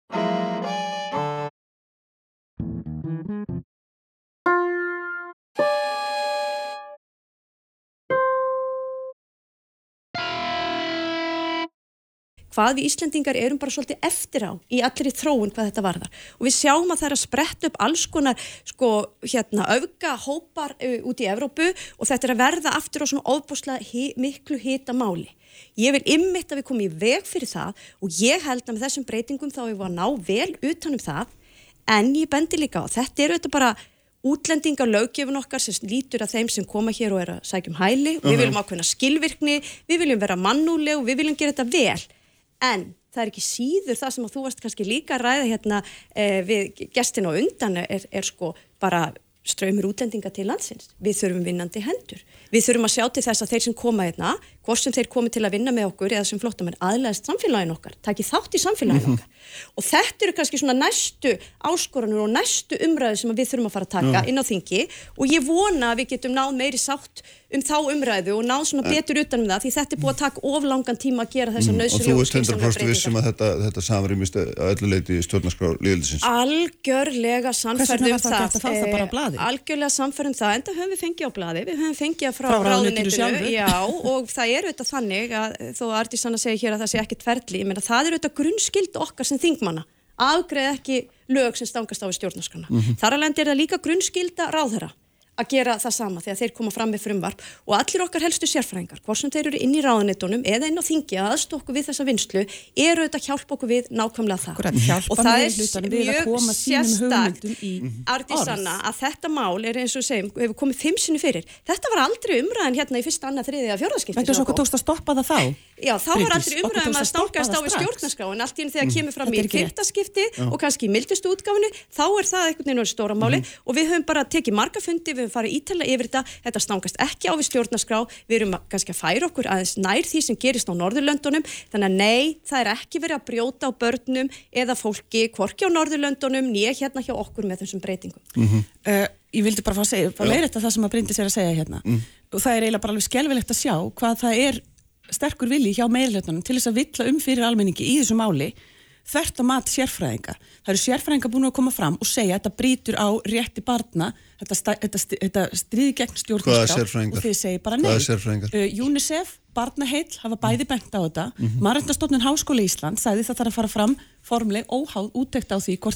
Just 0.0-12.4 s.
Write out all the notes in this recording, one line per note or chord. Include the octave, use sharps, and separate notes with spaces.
F3 F#3 G#3 A#3 E4
D5 G#5
D3 A4
D1 A#1 E2 A2
D#2
D#3 E3
F#3 G#3
G#1 E2 C3 F3
F4
D5 G#5
C5
E4 F5